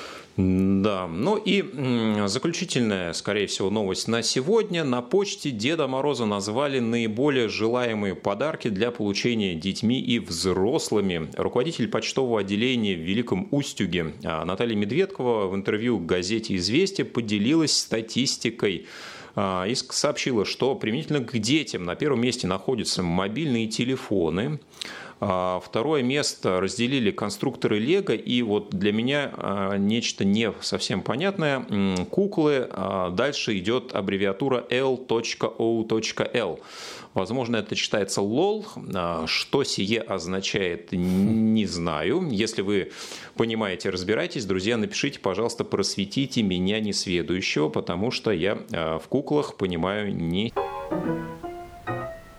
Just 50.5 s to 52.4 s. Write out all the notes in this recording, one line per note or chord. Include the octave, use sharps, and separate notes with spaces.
G4 A#4 C#5 G5 G#5 C6
D#3 F3 F#3 D#4 D5
E3 A#3 E4 B4
F4 F5
B1 F4 C5 F#5 D#6 A#6
E5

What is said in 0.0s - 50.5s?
Да, ну и заключительная, скорее всего, новость на сегодня. На почте Деда Мороза назвали наиболее желаемые подарки для получения детьми и взрослыми. Руководитель почтового отделения в Великом Устюге а, Наталья Медведкова в интервью газете «Известия» поделилась статистикой а, и сообщила, что применительно к детям на первом месте находятся мобильные телефоны, второе место разделили конструкторы Лего, и вот для меня а, нечто не совсем понятное. Куклы, а, дальше идет аббревиатура L.O.L. Возможно, это читается LOL. Что сие означает, не знаю. Если вы понимаете, разбираетесь, друзья, напишите, пожалуйста, просветите меня несведущего, потому что я в куклах понимаю не